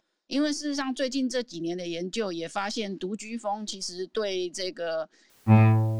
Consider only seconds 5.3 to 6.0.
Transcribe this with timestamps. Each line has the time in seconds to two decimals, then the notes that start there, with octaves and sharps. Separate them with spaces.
5.49 A2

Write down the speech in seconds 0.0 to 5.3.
因为事实上，最近这几年的研究也发现，独居蜂其实对这个